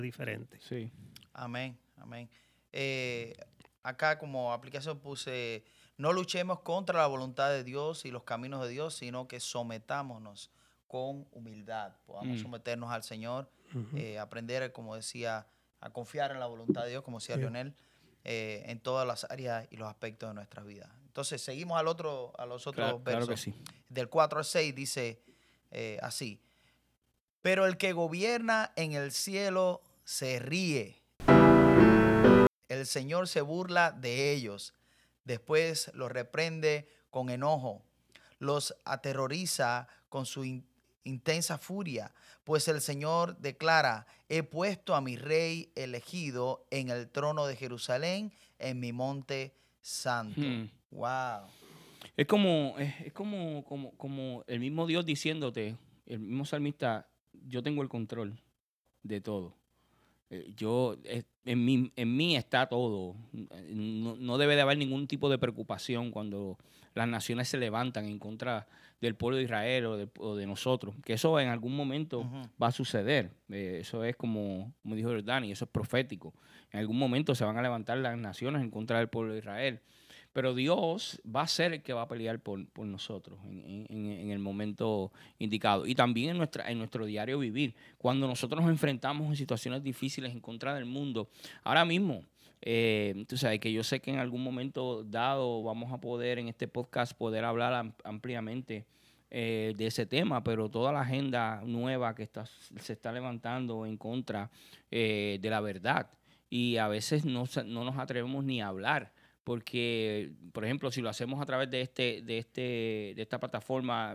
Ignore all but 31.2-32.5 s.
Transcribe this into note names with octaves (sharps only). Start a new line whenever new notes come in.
E2 C#3 E3 G3 B3 E5
A2 F#3 A3
B2 G3 B3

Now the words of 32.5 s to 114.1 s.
El Señor se burla de ellos. Después los reprende con enojo. Los aterroriza con su intensa furia. Pues el Señor declara, he puesto a mi rey elegido en el trono de Jerusalén, en mi monte santo. Hmm. Wow. Es como, es, es como, como, como el mismo Dios diciéndote, el mismo salmista, yo tengo el control de todo. Eh, Yo, eh, en mí, en mí está todo. No, no debe de haber ningún tipo de preocupación cuando las naciones se levantan en contra del pueblo de Israel o de, o de nosotros. Que eso en algún momento va a suceder. Eh, eso es como, como dijo Dani, eso es profético. En algún momento se van a levantar las naciones en contra del pueblo de Israel. Pero Dios va a ser el que va a pelear por, por nosotros en, en- en el momento indicado. Y también en, nuestra, en nuestro diario vivir. Cuando nosotros nos enfrentamos en situaciones difíciles en contra del mundo. Ahora mismo, eh, tú sabes que yo sé que en algún momento dado vamos a poder en este podcast poder hablar am- ampliamente eh, de ese tema, pero toda la agenda nueva que está, se está levantando en contra eh, de la verdad. Y a veces no, no nos atrevemos ni a hablar porque, por ejemplo, si lo hacemos a través de este, de este, de esta plataforma,